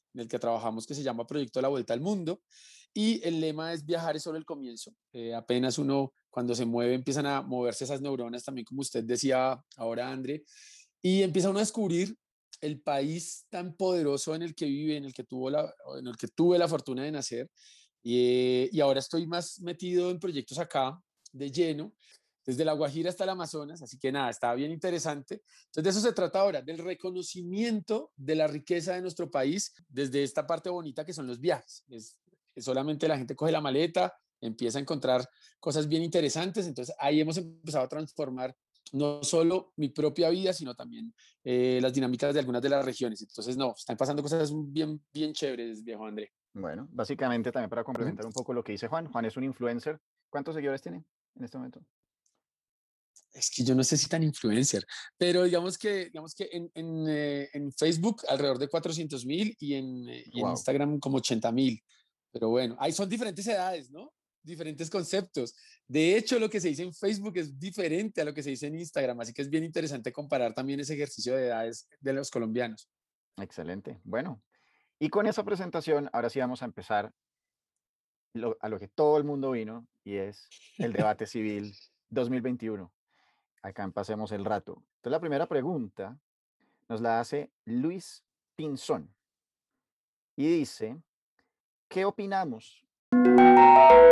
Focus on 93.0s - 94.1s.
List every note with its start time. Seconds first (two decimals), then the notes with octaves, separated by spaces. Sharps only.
93.12 B3
93.25 F#4
93.38 G5
93.57 A#5
93.76 E5
93.90 B4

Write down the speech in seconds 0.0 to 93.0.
en el que trabajamos que se llama Proyecto la Vuelta al Mundo. Y el lema es viajar es solo el comienzo. Eh, apenas uno, cuando se mueve, empiezan a moverse esas neuronas, también como usted decía ahora, André, y empieza uno a descubrir el país tan poderoso en el que vive, en el que, tuvo la, en el que tuve la fortuna de nacer, y, ahora estoy más metido en proyectos acá de lleno, desde La Guajira hasta el Amazonas, así que nada, está bien interesante. Entonces de eso se trata ahora, del reconocimiento de la riqueza de nuestro país desde esta parte bonita que son los viajes. Es, solamente la gente coge la maleta, empieza a encontrar cosas bien interesantes, entonces ahí hemos empezado a transformar no solo mi propia vida, sino también eh, las dinámicas de algunas de las regiones. Entonces, no, están pasando cosas bien, bien chéveres, viejo André. Bueno, básicamente también para complementar un poco lo que dice Juan, Juan es un influencer. ¿Cuántos seguidores tiene en este momento? Es que yo no sé si tan influencer, pero digamos que, digamos que en, en, eh, Facebook alrededor de 400 mil y, en, eh, y en Instagram como 80 mil. Pero bueno, ahí son diferentes edades, ¿no? diferentes conceptos. De hecho, lo que se dice en Facebook es diferente a lo que se dice en Instagram, así que es bien interesante comparar también ese ejercicio de edades de los colombianos. Excelente. Bueno, y con esa presentación, ahora sí vamos a empezar a lo que todo el mundo vino y es el debate civil 2021. Acá Pasemos el Rato. Entonces, la primera pregunta nos la hace Luis Pinzón y dice, ¿qué opinamos